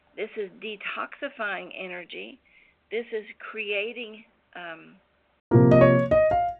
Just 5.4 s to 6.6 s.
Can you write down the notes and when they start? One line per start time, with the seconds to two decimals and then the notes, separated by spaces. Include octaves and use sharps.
5.51 C3 F3 A#3 A#4
5.71 D#5
5.81 C#5
6.11 D#5
6.31 F5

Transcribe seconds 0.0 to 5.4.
This is detoxifying energy. This is creating um,